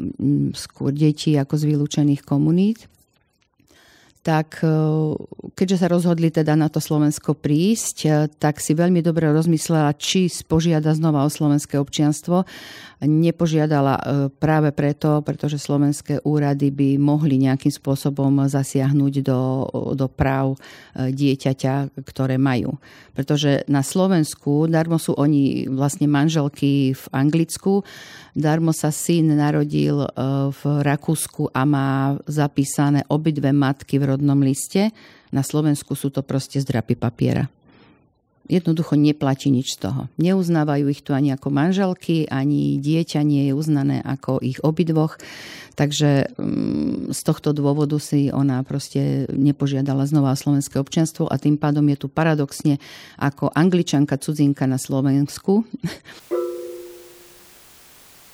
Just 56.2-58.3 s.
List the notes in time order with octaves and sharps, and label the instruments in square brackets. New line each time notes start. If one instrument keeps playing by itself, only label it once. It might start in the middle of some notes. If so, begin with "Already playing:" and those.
[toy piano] F4 F#4 G#4 B4 C5 E6